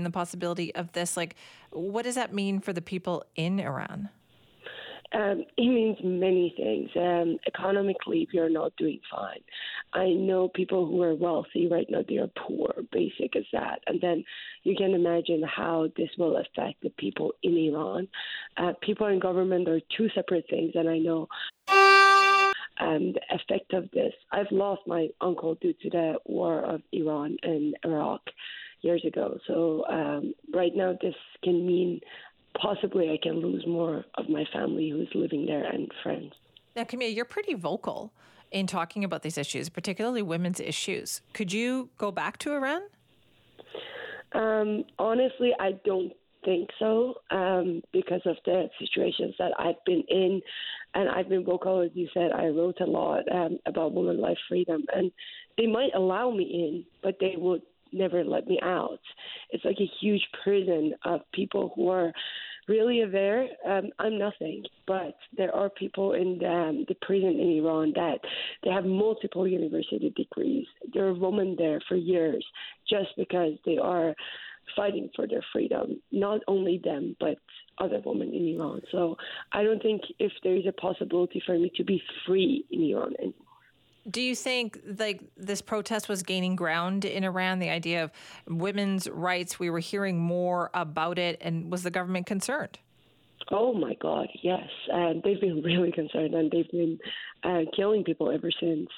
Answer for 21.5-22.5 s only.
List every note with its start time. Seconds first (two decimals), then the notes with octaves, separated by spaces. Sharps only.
21.70 G4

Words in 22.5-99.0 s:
um, the effect of this. I've lost my uncle due to the war of Iran and Iraq years ago. So um, right now, this can mean possibly I can lose more of my family who's living there and friends. Now, Kimia, you're pretty vocal in talking about these issues, particularly women's issues. Could you go back to Iran? Um, honestly, I don't think so um, because of the situations that I've been in. And I've been vocal, as you said, I wrote a lot um, about women life freedom. And they might allow me in, but they would never let me out. It's like a huge prison of people who are really aware. Um, I'm nothing, but there are people in the, um, the prison in Iran that they have multiple university degrees. There are women there for years just because they are fighting for their freedom. Not only them, but other women in Iran. So I don't think if there is a possibility for me to be free in Iran anymore. Do you think like this protest was gaining ground in Iran? The idea of women's rights, we were hearing more about it, and was the government concerned? Oh my God, yes. Uh, they've been really concerned, and they've been uh, killing people ever since.